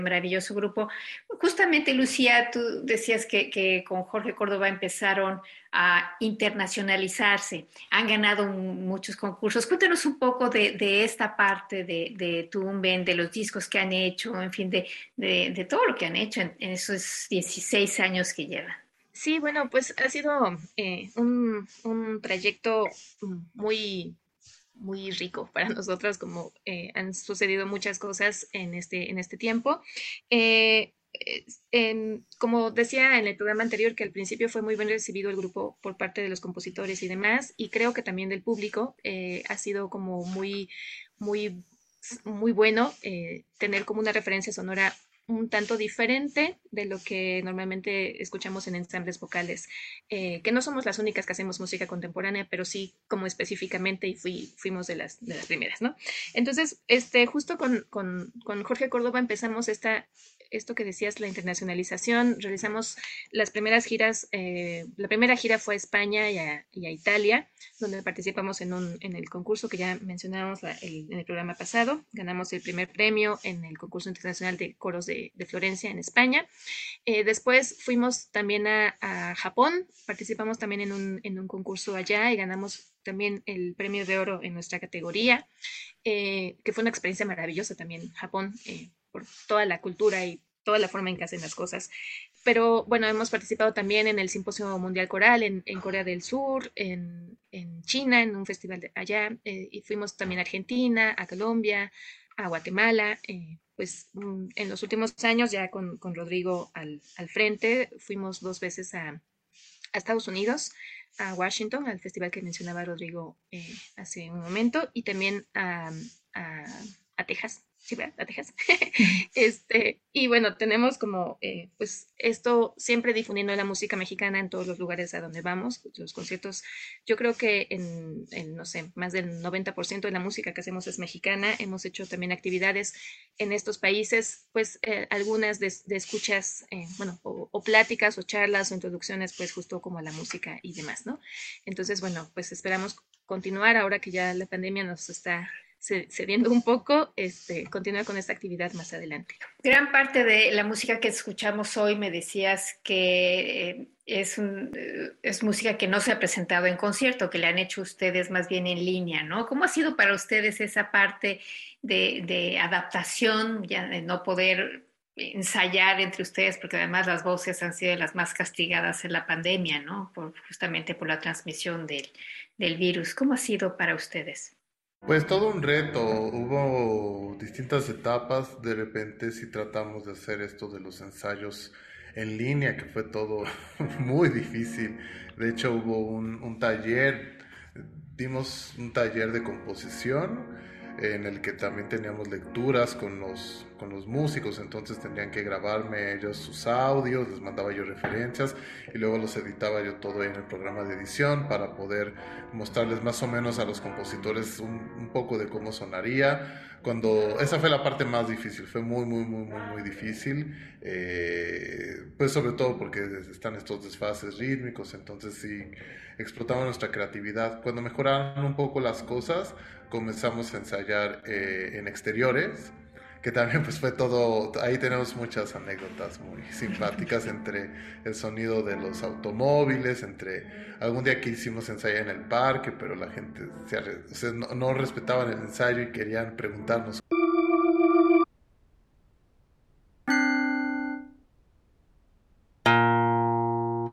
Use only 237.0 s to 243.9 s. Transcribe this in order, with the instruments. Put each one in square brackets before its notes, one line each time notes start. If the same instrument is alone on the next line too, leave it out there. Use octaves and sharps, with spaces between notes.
[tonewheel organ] E4 F4 D6
[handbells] C4 D4 F#6 C7
[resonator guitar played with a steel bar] A#2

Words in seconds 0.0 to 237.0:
maravilloso grupo. Justamente, Lucía, tú decías que, con Jorge Córdoba empezaron a internacionalizarse. Han ganado muchos concursos. Cuéntanos un poco de, esta parte de, Tumben, de los discos que han hecho, en fin, de, todo lo que han hecho en, en esos 16 años que llevan. Sí, bueno, pues ha sido eh, un, trayecto muy, muy rico para nosotras, como eh, han sucedido muchas cosas en este, en este tiempo. Eh, como decía en el programa anterior, que al principio fue muy bien recibido el grupo por parte de los compositores y demás, y creo que también del público ha sido como muy, muy, muy bueno tener como una referencia sonora un tanto diferente de lo que normalmente escuchamos en ensambles vocales, eh, que no somos las únicas que hacemos música contemporánea, pero sí como específicamente y fuimos de las, de las primeras, ¿no? Entonces, este, justo con, con, con Jorge Córdoba empezamos esta, esto que decías, la internacionalización, realizamos las primeras giras, eh, la primera gira fue a España y a, Italia, donde participamos en, un, en el concurso que ya mencionábamos en el programa pasado, ganamos el primer premio en el concurso internacional de coros de, Florencia en España. Eh, después fuimos también a, Japón, participamos también en un, en un concurso allá y ganamos también el premio de oro en nuestra categoría, eh, que fue una experiencia maravillosa también, Japón toda la cultura y toda la forma en que hacen las cosas. Pero bueno, hemos participado también en el Simposio Mundial Coral en, Corea del Sur, en, China, en un festival de allá, eh, y fuimos también a Argentina, a Colombia, a Guatemala. Eh, pues mm, en los últimos años, ya con, Rodrigo al, frente, fuimos dos veces a, Estados Unidos, a Washington, al festival que mencionaba Rodrigo eh, hace un momento, y también a Texas, sí, ¿A Texas? este, y bueno, tenemos como, eh, pues, esto siempre difundiendo la música mexicana en todos los lugares a donde vamos, los conciertos, yo creo que en, no sé, más del 90% de la música que hacemos es mexicana, hemos hecho también actividades en estos países, pues, eh, algunas de, escuchas, eh, bueno, o, o, pláticas o charlas o introducciones, pues, justo como a la música y demás, ¿no? Entonces, bueno, pues esperamos continuar ahora que ya la pandemia nos está cediendo un poco, este, continuar con esta actividad más adelante. Gran parte de la música que escuchamos hoy me decías que eh, es, eh, es música que no se ha presentado en concierto, que le han hecho ustedes más bien en línea, ¿no? ¿Cómo ha sido para ustedes esa parte de, de adaptación, ya de no poder ensayar entre ustedes, porque además las voces han sido las más castigadas en la pandemia, ¿no? Por, justamente por la transmisión del, del virus. ¿Cómo ha sido para ustedes? Pues todo un reto, hubo distintas etapas, de repente si tratamos de hacer esto de los ensayos en línea, que fue todo muy difícil. De hecho hubo un taller, dimos un taller de composición en el que también teníamos lecturas con los, con los músicos, entonces tendrían que grabarme ellos sus audios, les mandaba yo referencias y luego los editaba yo todo en el programa de edición para poder mostrarles más o menos a los compositores un, poco de cómo sonaría. Cuando esa fue la parte más difícil, fue muy, muy, muy, muy, muy difícil, eh, pues sobre todo porque están estos desfases rítmicos, entonces sí explotamos nuestra creatividad. Cuando mejoraron un poco las cosas, comenzamos a ensayar eh, en exteriores, que también pues fue todo, ahí tenemos muchas anécdotas muy simpáticas entre el sonido de los automóviles, entre algún día que hicimos ensayo en el parque, pero la gente no, respetaban el ensayo y querían preguntarnos